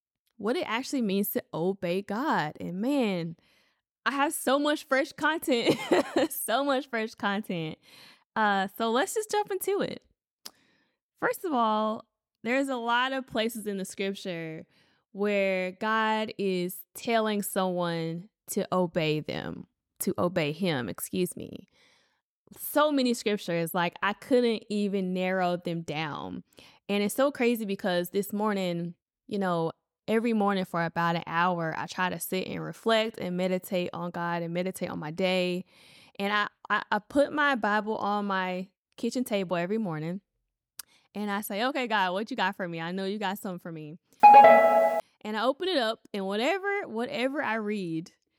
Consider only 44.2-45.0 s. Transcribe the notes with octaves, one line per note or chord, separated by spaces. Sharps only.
G#5
C#5
E5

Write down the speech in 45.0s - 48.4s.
And I open it up and whatever, whatever I read,